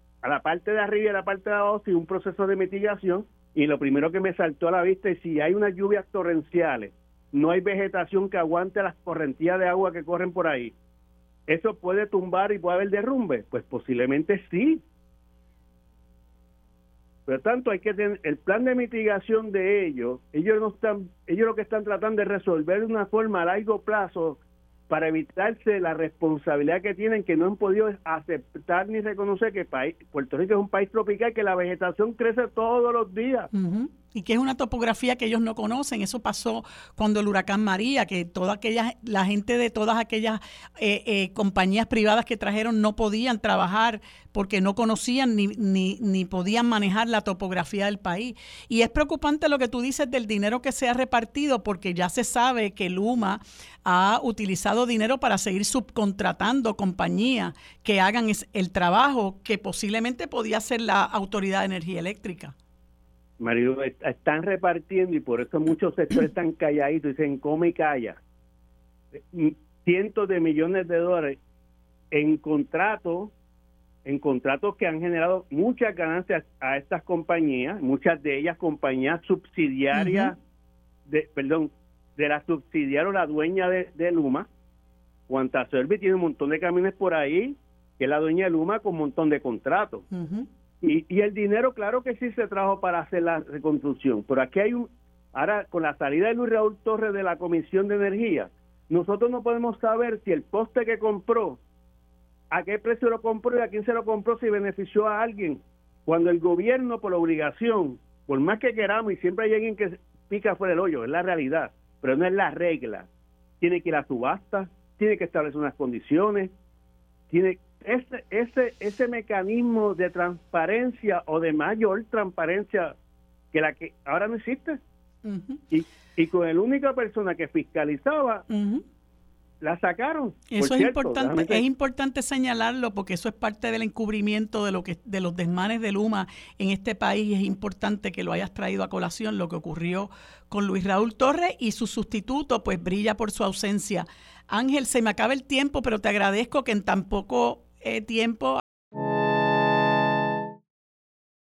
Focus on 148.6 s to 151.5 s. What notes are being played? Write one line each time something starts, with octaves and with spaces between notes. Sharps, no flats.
C#3 E3 G#3 A5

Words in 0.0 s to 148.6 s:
a la parte de arriba y a la parte de abajo, sin un proceso de mitigación. Y lo primero que me saltó a la vista es si hay unas lluvias torrenciales no hay vegetación que aguante las correntías de agua que corren por ahí. ¿Eso puede tumbar y puede haber derrumbe? Pues posiblemente sí. Por tanto, hay que tener el plan de mitigación de ellos. Ellos no están, ellos lo que están tratando de resolver de una forma a largo plazo para evitarse la responsabilidad que tienen que no han podido aceptar ni reconocer que país, Puerto Rico es un país tropical que la vegetación crece todos los días y que es una topografía que ellos no conocen. Eso pasó cuando el huracán María, que toda aquella, la gente de todas aquellas eh, eh, compañías privadas que trajeron no podían trabajar porque no conocían ni, ni, ni podían manejar la topografía del país. Y es preocupante lo que tú dices del dinero que se ha repartido porque ya se sabe que Luma ha utilizado dinero para seguir subcontratando compañías que hagan el trabajo que posiblemente podía hacer la Autoridad de Energía Eléctrica. Marido, están repartiendo y por eso muchos sectores están calladitos, dicen come y calla. Cientos de millones de dólares en contratos, en contratos que han generado muchas ganancias a estas compañías, muchas de ellas compañías subsidiarias, de, perdón, de la subsidiaria o la dueña de, Luma. Cuanta Servi tiene un montón de camiones por ahí, que es la dueña de Luma con un montón de contratos. Y, y el dinero, claro que sí se trajo para hacer la reconstrucción, pero aquí hay un, ahora con la salida de Luis Raúl Torres de la Comisión de Energía, nosotros no podemos saber si el poste que compró, a qué precio lo compró y a quién se lo compró, si benefició a alguien. Cuando el gobierno, por obligación, por más que queramos, y siempre hay alguien que pica fuera del hoyo, es la realidad, pero no es la regla. Tiene que ir a subasta, tiene que establecer unas condiciones, tiene ese, ese, ese mecanismo de transparencia o de mayor transparencia que la que ahora no existe. y, y con la única persona que fiscalizaba, la sacaron. Eso es importante, es importante señalarlo porque eso es parte del encubrimiento de lo que de los desmanes de Luma en este país. Es importante que lo hayas traído a colación lo que ocurrió con Luis Raúl Torres y su sustituto, pues brilla por su ausencia. Ángel, se me acaba el tiempo, pero te agradezco que en tan poco eh, tiempo